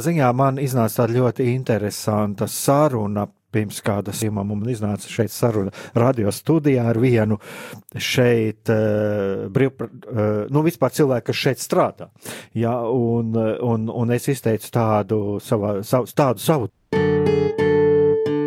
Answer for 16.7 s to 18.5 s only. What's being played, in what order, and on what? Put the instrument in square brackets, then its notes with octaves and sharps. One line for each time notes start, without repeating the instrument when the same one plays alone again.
[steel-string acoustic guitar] F#2 D3 A4
G#4
F#2 D3 A4
D3